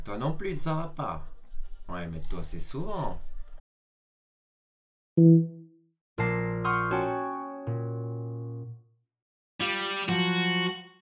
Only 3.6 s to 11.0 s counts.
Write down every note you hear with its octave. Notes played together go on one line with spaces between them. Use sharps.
E3
A#1 A#2 A#3 A5 A#6 C7
F#5 C6 C#6 D#6 F6 G6
C#4 F#4 C#5 G5 A5
A#2
G3 F4
F3 F#3 F#4